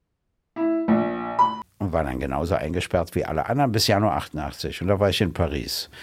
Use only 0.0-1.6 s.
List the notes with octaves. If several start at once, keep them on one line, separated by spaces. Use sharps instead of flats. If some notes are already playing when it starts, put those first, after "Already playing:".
E4
A#1
B5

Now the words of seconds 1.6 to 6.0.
und war dann genauso eingesperrt wie alle anderen bis Januar 88. Und da war ich in Paris.